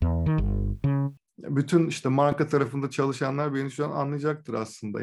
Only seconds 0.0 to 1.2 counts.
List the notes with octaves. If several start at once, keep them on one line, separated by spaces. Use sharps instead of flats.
E2
D#3
G1
C#3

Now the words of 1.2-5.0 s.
Bütün işte marka tarafında çalışanlar beni şu an anlayacaktır aslında.